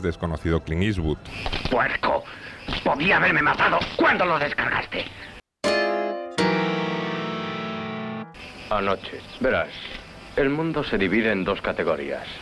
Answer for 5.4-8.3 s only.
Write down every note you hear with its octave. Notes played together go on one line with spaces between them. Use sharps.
G#3 C4 E4 F4 G#4 D5 D#5
E3 F#3 A3 D#4 G4 A#4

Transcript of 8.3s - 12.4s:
Anoche. Verás, el mundo se divide en dos categorías.